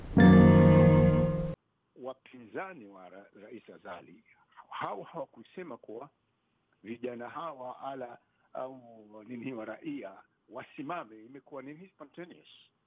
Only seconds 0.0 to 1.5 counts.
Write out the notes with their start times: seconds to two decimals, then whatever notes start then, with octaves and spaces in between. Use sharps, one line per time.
0.17 F#2 D#3 F3 A#3 A6